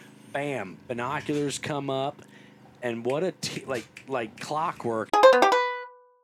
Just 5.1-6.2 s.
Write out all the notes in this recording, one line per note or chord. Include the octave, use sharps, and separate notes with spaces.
G#4
C5
B3
G4
B4